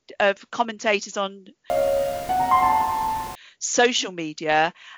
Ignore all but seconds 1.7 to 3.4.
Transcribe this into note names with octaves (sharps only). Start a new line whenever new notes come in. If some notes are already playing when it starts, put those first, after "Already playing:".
Already playing: C#5 D#5 F5
F#5
A#5
C6
A5